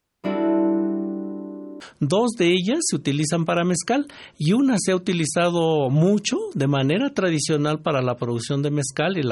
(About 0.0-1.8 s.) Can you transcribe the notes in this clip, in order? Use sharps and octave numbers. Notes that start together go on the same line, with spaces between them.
G3 C4 D4 E4 F#4 A4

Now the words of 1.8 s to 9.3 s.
dos de ellas se utilizan para mezcal y una se ha utilizado mucho de manera tradicional para la producción de mezcal, el